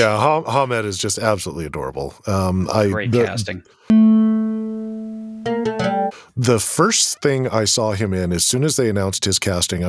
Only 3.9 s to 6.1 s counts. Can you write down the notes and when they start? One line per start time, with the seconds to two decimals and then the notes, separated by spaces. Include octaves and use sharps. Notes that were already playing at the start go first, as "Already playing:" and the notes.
Already playing: A3
5.46 A#3
5.65 A3
5.79 F#3
5.84 G3